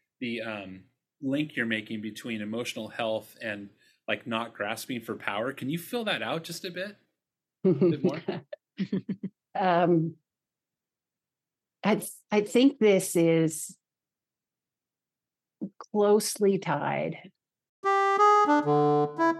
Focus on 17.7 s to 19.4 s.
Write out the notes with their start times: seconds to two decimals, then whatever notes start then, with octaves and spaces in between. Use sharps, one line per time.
17.85 G4
18.18 G#4
18.47 D4
18.65 D3
19.18 E4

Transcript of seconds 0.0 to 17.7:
the um, link you're making between emotional health and like not grasping for power. Can you fill that out just a bit? A bit more? um, I, I think this is closely tied